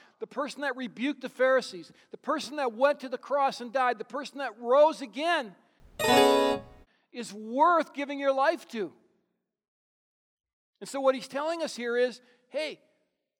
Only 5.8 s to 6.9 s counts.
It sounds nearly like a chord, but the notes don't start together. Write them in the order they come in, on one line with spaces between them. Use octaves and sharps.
D#5 A4 B3 C#4 G#4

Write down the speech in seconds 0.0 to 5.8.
the person that rebuked the Pharisees, the person that went to the cross and died, the person that rose again